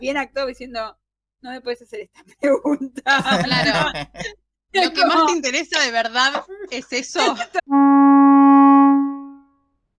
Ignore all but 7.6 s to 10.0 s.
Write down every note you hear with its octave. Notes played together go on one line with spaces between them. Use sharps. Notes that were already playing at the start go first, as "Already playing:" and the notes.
C#4